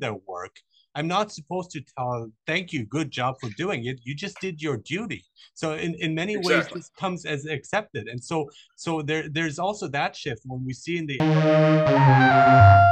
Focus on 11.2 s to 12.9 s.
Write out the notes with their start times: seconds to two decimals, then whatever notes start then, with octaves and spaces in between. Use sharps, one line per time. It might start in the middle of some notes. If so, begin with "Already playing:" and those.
Already playing: D#3
11.35 C#5
11.40 D#5
11.86 C#3
11.97 A#5
12.07 C3 G#5
12.20 G5
12.31 C3 F5
12.46 C3
12.60 G2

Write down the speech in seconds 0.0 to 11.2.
their work, I'm not supposed to tell, thank you, good job for doing it. You just did your duty. So in, in many Exactly. ways, this comes as accepted. And so so there there's also that shift when we see in the